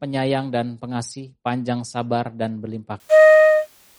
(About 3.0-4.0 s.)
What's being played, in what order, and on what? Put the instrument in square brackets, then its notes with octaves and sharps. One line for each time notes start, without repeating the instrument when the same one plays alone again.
[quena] D#5